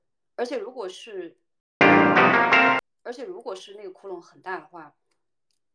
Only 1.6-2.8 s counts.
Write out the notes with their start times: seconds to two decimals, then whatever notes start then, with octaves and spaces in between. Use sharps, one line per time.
1.81 A1 G2 A#3 D4 F4 G4
2.16 C3 F3 G3 B3 F#4 G4
2.33 A#3
2.52 C4 A4 A#4 E5 F5 A5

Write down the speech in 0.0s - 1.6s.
而且如果是，